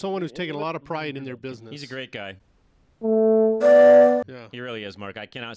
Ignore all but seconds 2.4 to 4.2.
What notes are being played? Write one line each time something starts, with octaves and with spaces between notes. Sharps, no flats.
A3
B3 D5